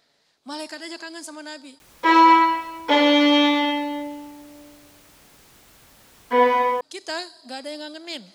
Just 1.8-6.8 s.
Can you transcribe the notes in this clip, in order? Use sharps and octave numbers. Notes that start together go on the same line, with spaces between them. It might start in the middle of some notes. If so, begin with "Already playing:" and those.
E4
D4
B3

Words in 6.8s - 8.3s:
Kita nggak ada yang ngangenin.